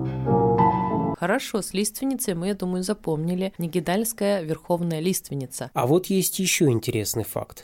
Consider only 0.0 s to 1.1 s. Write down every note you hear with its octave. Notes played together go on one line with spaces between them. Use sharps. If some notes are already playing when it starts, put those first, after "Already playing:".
Already playing: C2
A#2 F#3 A#3 C#4
F#1 A5 B5
C#3 E3 A3